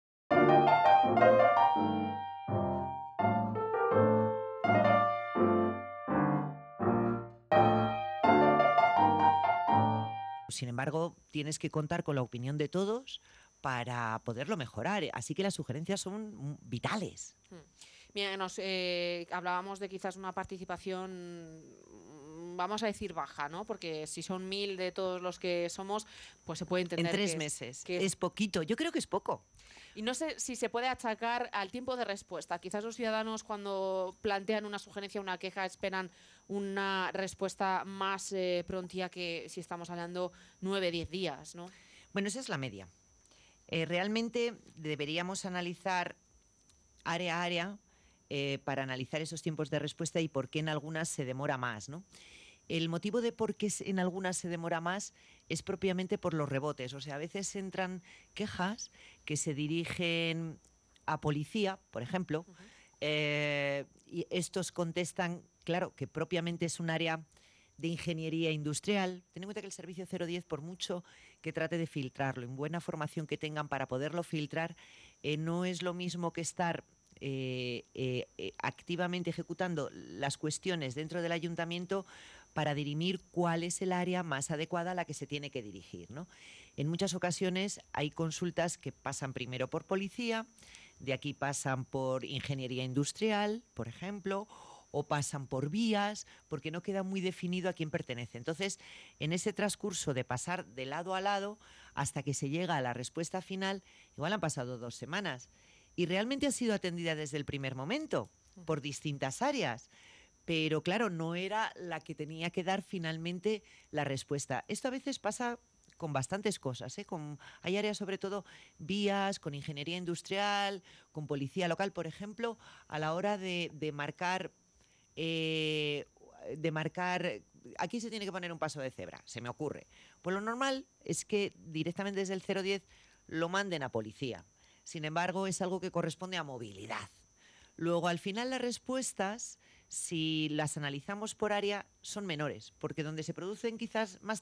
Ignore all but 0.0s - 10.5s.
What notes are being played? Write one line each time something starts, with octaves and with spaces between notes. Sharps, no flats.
D2 D3 F3 A#3 D4 D5 F5
D#5 G5
F5 A5
D#5 G5
A#1 A#2 A3 C4
F5
C5 D#5
D5 F5
G5 A#5
G2 D#3 A3
F2 C3 G3 C4
A#1 A2 G3 F5 A5
A4
G4 A#4
A1 A2 A3 D4 A4 C5
A#1 A2 G3 D4 F5
D#5
D5 F5
G2 F3 A3 C4
D#2 D3 G3 C4
A#1 A#2 G3
A#1 A2 F3 A3 D#5 G5
D2 D3 A3 C4 F5 A5
D5 F5
D5 F5
F5 A5
G2 D#3 A#3 G5 A#5
G5 A#5
F5 A5
A1 A2 A3 D4 G5 A#5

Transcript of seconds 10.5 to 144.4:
sin embargo tienes que contar con la opinión de todos para poderlo mejorar. Así que las sugerencias son vitales. Hmm. Mira, nos eh, hablábamos de quizás una participación vamos a decir baja, ¿no? Porque si son mil de todos los que somos, pues se puede entender. En tres meses. que es poquito. Yo creo que es poco. Y no sé si se puede achacar al tiempo de respuesta. Quizás los ciudadanos cuando plantean una sugerencia, una queja, esperan una respuesta más eh, prontía que si estamos hablando nueve, diez días, ¿no? Bueno, esa es la media. Eh, realmente deberíamos analizar área a área eh, para analizar esos tiempos de respuesta y por qué en algunas se demora más, ¿no? El motivo de por qué en algunas se demora más es propiamente por los rebotes. O sea, a veces entran quejas que se dirigen a policía, por ejemplo, eh, y estos contestan, claro, que propiamente es un área de ingeniería industrial. Ten en cuenta que el servicio 010, por mucho que trate de filtrarlo, en buena formación que tengan para poderlo filtrar, eh, no es lo mismo que estar eh, eh, activamente ejecutando las cuestiones dentro del ayuntamiento para dirimir cuál es el área más adecuada a la que se tiene que dirigir. ¿no? En muchas ocasiones hay consultas que pasan primero por policía, de aquí pasan por ingeniería industrial, por ejemplo, o pasan por vías, porque no queda muy definido a quién pertenece. Entonces, en ese transcurso de pasar de lado a lado hasta que se llega a la respuesta final, igual han pasado dos semanas. Y realmente ha sido atendida desde el primer momento, por distintas áreas. Pero claro, no era la que tenía que dar finalmente la respuesta. Esto a veces pasa con bastantes cosas. ¿eh? Con, hay áreas sobre todo vías, con ingeniería industrial, con policía local, por ejemplo, a la hora de, de marcar... Eh, de marcar aquí se tiene que poner un paso de cebra, se me ocurre. Pues lo normal es que directamente desde el 010 lo manden a policía. Sin embargo, es algo que corresponde a movilidad. Luego, al final, las respuestas, si las analizamos por área, son menores, porque donde se producen quizás más